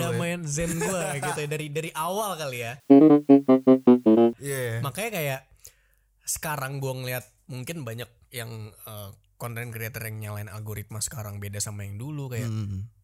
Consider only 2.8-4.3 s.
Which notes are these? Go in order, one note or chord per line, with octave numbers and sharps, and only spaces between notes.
C#3
D#3
D3
C#3
C3
C3
B2
A2
A#2